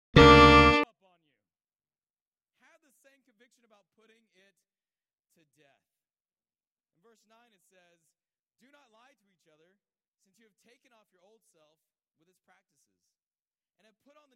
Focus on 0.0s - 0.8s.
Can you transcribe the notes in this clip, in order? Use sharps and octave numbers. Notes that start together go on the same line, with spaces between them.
D2 C#3 A#3 D4 A#4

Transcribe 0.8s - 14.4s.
up on you. Have the same conviction about putting it to death. In verse 9, it says, Do not lie to each other, since you have taken off your old self with its practices, and have put on the